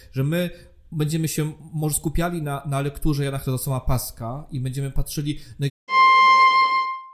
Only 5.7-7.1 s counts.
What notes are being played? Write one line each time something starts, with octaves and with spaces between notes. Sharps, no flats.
C6